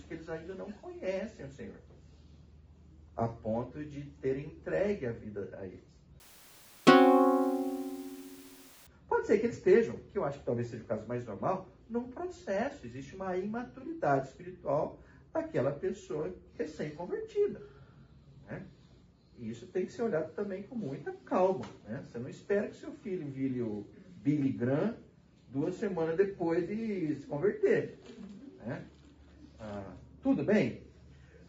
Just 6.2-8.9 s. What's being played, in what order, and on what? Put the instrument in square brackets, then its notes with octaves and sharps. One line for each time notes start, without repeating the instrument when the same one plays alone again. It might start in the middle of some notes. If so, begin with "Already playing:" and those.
[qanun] C4 C#4 F#4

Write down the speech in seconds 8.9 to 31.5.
Pode ser que eles estejam, que eu acho que talvez seja o caso mais normal, num processo. Existe uma imaturidade espiritual daquela pessoa recém-convertida. Né? E isso tem que ser olhado também com muita calma. Né? Você não espera que seu filho vire o Billy Graham duas semanas depois de se converter. Né? Ah, tudo bem?